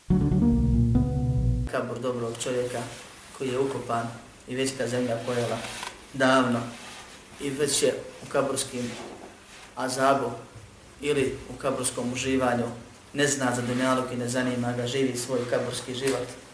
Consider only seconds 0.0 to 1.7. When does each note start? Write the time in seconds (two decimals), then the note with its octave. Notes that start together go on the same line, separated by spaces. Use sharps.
0.10 D2 F#3
0.21 D3
0.31 D2 F#3
0.42 A#3
0.52 B1
0.73 A#2
0.95 C#2 B3
1.16 B2
1.37 A#1